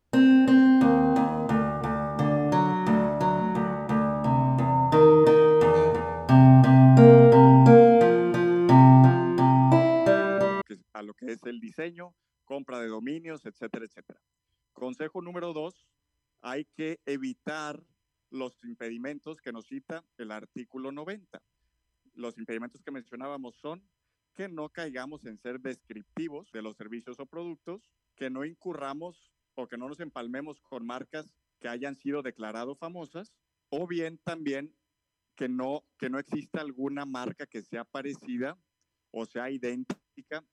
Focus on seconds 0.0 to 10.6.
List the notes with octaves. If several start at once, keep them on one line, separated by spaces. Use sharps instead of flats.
C4
C4
D#2
D#2
D2
D2
D3
F#3
D2
F#3
D2
D2
C3
E2
D#3
D#3
E2
E2
C3
C3
A#3
C3
A#3
F3
F3
C3
F3
C3
E4
G3
G3